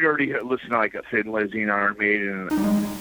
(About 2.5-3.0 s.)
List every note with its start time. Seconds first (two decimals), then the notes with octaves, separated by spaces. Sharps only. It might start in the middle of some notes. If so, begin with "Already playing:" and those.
2.51 D#4
2.57 G3
2.64 G#3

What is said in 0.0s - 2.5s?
already listened to like a Thin Lizzy and Iron Maiden and,